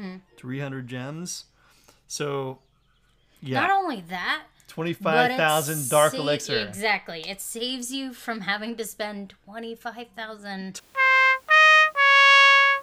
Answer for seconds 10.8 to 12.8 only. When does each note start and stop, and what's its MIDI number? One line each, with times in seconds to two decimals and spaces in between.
10.98 11.33 72
11.50 11.86 75
11.98 12.78 73